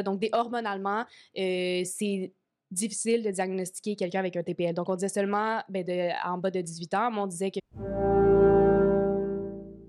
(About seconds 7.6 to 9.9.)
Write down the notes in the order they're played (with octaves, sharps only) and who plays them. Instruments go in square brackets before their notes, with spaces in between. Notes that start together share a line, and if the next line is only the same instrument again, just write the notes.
[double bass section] A1 G3